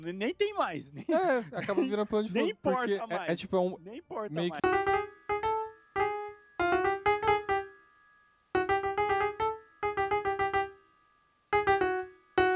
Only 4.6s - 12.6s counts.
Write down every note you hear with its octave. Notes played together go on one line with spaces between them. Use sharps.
F#4
G4
G4
G#4
G#4
A4
G4
G#4
F4
F#4
G4
G#4
A4
G#4
G4
F#4
G4
G4
G#4
G4
G#4
A4
G#4
G4
G#4
G4
G4
G4
G#4
G4
F#4
F#4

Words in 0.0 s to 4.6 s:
Nem nem tem mais. Nem, É, acaba virando plano de Nem fundo. porque importa é- mais. É, tipo, é um, nem importa meio mais.